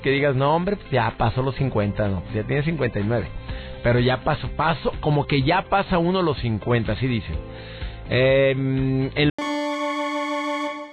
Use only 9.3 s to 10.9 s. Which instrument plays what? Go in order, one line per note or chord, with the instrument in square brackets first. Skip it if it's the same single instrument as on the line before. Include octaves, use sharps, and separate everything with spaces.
[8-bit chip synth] D4 C#6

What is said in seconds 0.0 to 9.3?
que digas, no, hombre, pues ya pasó los 50, no, ya tienes 59. Pero ya paso, paso, como que ya pasa uno los 50, así dicen. Eh, en